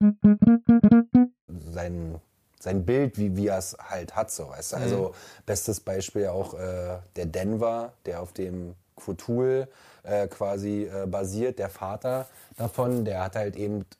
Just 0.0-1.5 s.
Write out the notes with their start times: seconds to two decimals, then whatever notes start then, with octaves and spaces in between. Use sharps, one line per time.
0.01 G#3
0.24 G#3
0.42 G#3
0.47 A#3
0.69 A#3
0.83 G#3
0.91 A#3
1.15 B3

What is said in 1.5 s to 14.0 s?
sein sein Bild, wie, wie er es halt hat, so, weißt du? Also, bestes Beispiel auch äh, der Denver, der auf dem Quotul äh, quasi äh, basiert, der Vater davon, der hat halt eben